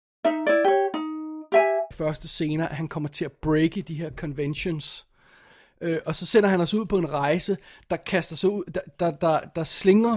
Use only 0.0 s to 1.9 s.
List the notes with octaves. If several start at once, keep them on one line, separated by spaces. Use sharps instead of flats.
D#4 E5
E4 D5
G4 C#5
D#4
G4 E5 G#5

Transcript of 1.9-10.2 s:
første scener, at han kommer til at breake de her conventions. Øh, og så sender han os ud på en rejse, der kaster sig ud, der, der, der, der slinger